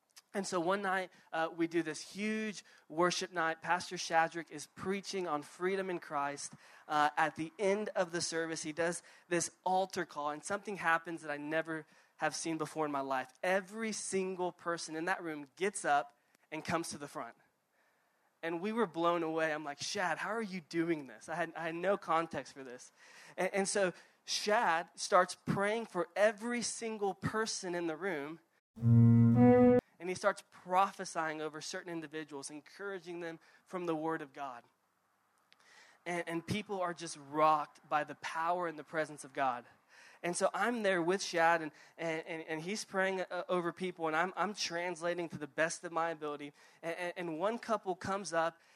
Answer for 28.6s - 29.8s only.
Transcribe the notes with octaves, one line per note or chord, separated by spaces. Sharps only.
A#2
B3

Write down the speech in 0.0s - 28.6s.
And so one night, uh, we do this huge worship night. Pastor Shadrick is preaching on freedom in Christ. Uh, at the end of the service, he does this altar call, and something happens that I never have seen before in my life. Every single person in that room gets up and comes to the front. And we were blown away. I'm like, Shad, how are you doing this? I had, I had no context for this. And, and so Shad starts praying for every single person in the room,